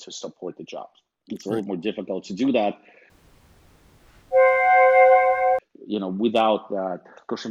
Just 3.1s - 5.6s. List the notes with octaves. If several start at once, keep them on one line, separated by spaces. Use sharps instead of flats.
C5 F#5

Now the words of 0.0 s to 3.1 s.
to support the jobs. It's a little more difficult to do that,